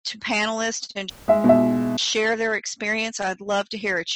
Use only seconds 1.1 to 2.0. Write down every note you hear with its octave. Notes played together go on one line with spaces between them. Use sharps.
G#3 E5
B2 E5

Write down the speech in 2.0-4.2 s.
share their experience, I'd love to hear it.